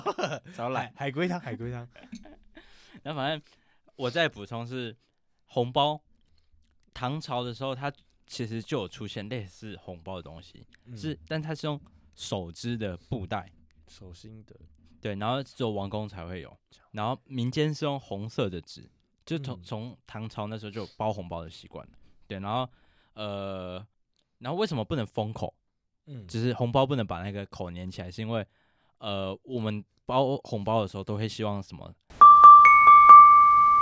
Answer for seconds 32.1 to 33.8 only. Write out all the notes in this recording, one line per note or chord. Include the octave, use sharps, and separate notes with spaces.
D6
D6
C#7
D6
D6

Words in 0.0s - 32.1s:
找懒海龟汤，海龟汤。然后反正我再补充是红包，唐朝的时候它。其实就有出现类似红包的东西，嗯、是，但它是用手织的布袋，手心的，对，然后只有王宫才会有，然后民间是用红色的纸，就从从、嗯、唐朝那时候就有包红包的习惯，对，然后呃，然后为什么不能封口？嗯，就是红包不能把那个口粘起来，是因为呃，我们包红包的时候都会希望什么